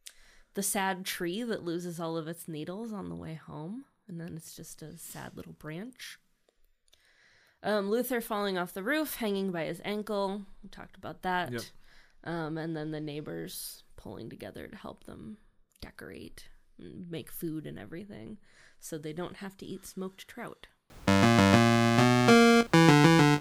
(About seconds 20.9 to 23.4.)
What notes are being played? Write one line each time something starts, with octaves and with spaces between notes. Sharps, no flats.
G2
A#2
G2
A#2
B2
A#3
E3
D3
E3
D3